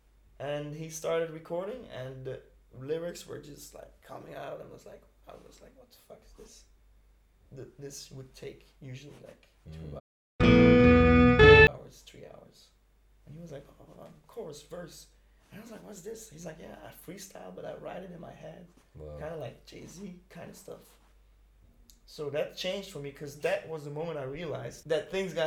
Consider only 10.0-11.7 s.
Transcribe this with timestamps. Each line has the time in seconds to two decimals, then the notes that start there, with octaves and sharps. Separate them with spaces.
10.40 A#1 A2 B3
10.80 B1 E2
11.39 G#1 D#2 D3 A4